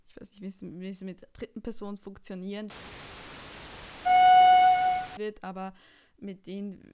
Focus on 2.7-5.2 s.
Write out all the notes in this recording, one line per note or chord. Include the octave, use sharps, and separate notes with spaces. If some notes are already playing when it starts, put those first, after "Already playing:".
F#5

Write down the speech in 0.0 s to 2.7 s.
ich weiß nicht, wie es, mit der dritten Person funktionieren